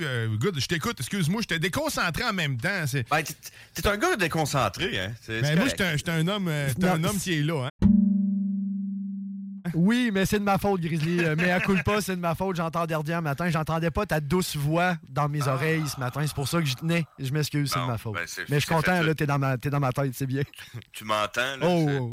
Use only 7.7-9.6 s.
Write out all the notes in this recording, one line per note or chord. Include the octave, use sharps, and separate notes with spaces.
G3 A3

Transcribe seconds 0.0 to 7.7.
euh, good, je t'écoute. Excuse-moi, j'étais déconcentré en même temps. C'est... Ben, t'es- t'es un gars déconcentré, hein? Ben, moi, j'étais un, j'étais un homme, euh, t'es un Non, homme qui est là,